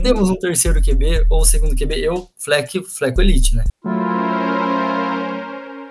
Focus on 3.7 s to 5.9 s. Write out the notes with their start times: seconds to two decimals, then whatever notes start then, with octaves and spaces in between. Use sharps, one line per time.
3.84 F#3 A3 C#4 E4 F4 A#4 C5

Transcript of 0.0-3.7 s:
Temos um terceiro QB, ou segundo QB, eu, Fleck, Fleco Elite, né?